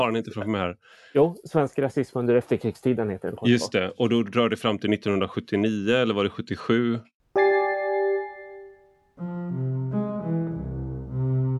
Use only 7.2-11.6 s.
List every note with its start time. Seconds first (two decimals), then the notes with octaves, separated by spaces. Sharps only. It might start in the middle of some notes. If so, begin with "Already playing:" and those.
7.36 G4 D5 G#5 A6 C7
9.18 F3
9.54 C3
9.92 G#3
10.23 E3
10.52 C2
11.11 C3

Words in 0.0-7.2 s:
har den inte framför mig här. Jo, Svensk rasism under efterkrigstiden heter den. Just det, och då drar det fram till 1979 eller var det 77?